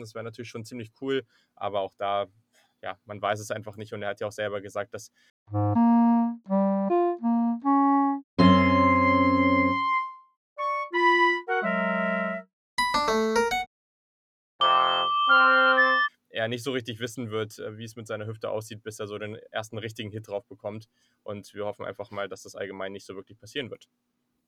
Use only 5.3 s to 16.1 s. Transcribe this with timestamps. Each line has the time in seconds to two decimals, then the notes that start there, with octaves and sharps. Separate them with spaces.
5.50 G#2
5.75 A#3
6.49 G3
6.90 F4
7.21 A#3
7.64 C#4
8.38 F#2 C4 C#4 C6
10.58 D5 C#6
10.93 F4 B5
11.49 F#4 A#4 F#5
11.63 F#3 G#3 A#4 E5
12.78 B5
12.94 D4
13.08 A3
13.36 A#4
13.51 F#5
14.61 F2 C3 D6 G7
15.29 C4 F6
15.77 A6